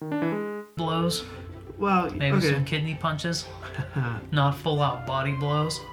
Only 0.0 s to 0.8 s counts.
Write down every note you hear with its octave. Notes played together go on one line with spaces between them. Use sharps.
D#3
D4
E3
G#3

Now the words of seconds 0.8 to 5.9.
blows, Well, maybe okay. some kidney punches, not full out body blows.